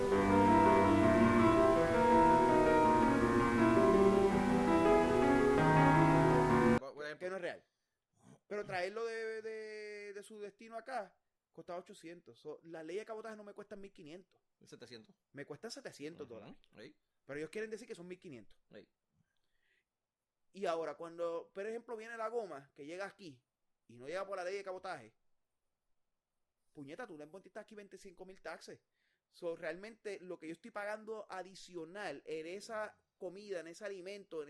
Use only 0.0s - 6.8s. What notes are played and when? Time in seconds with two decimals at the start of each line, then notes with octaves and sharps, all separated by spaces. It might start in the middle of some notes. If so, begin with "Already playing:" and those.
Already playing: G3 B3
0.12 G2
0.30 A#3
0.47 E4
0.66 G2
0.84 E4
1.02 A#2
1.20 A#2
1.39 E4
1.57 G4
1.76 E3
1.94 A#3
2.11 E4
2.29 B2
2.49 D#4
2.66 A#4
2.85 A#2
3.02 C#4
3.21 A#2
3.40 A#2
3.58 E4
3.76 G3
3.93 G3
4.12 G3
4.31 E2
4.49 E2
4.67 E4
4.85 G#4
5.03 B2
5.22 C#4
5.40 G#4
5.58 D#3
5.77 C#4
5.94 E4
6.13 B2
6.31 B3
6.50 A#2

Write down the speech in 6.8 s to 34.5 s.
por que- ejemplo. que no es real. Pero traerlo de, de- de su destino acá costaba 800. So, la ley de cabotaje no me cuesta 1.500. 700. Me cuesta 700 Ujú. dólares. Ahí, Pero ellos quieren decir que son 1.500. ahí. Y ahora, cuando, por ejemplo, viene la goma que llega aquí y no llega por la ley de cabotaje, puñeta, tú le embotiste aquí 25 mil taxes. So, realmente lo que yo estoy pagando adicional en esa comida, en ese alimento, en